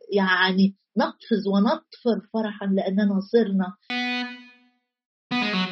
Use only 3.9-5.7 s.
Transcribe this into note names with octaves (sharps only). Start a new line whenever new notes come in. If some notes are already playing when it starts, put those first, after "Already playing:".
Already playing: B3
B3
G#3
F#3